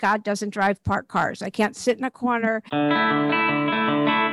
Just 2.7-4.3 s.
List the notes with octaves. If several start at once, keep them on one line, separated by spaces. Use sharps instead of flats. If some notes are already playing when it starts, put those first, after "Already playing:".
D3
A3 E4
D3
A3 E4
D3
A3 E4
D3
A3 E4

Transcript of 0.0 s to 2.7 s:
God doesn't drive parked cars. I can't sit in a corner